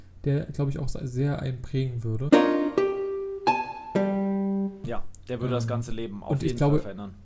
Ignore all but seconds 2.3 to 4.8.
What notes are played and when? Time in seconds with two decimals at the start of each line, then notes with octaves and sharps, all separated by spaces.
2.32 D4 D#4 F4 A#4 C#5
2.78 G4
3.47 G#5 A5
3.96 G3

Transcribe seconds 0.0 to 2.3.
der, glaube ich, auch sehr einprägen würde.